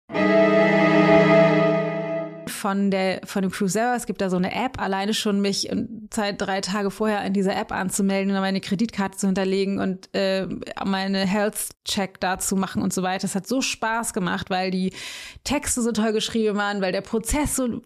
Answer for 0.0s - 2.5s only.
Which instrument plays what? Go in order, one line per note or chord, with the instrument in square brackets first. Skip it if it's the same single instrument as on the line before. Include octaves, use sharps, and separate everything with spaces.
[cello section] E3 G3 D#4 G#4 A4 E5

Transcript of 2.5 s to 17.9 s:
von der von dem Crew selber. Es gibt da so eine App, alleine schon mich Zeit drei Tage vorher in dieser App anzumelden und meine Kreditkarte zu hinterlegen und äh, meine Health Check dazu machen und so weiter. Das hat so Spaß gemacht, weil die Texte so toll geschrieben waren, weil der Prozess so